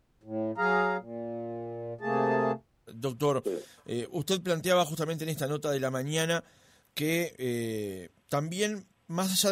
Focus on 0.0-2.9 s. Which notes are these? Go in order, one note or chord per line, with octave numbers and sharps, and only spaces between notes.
A2
F#3 G#4 F5 A#5
A#2
C3 A3 A#3 G#4 A5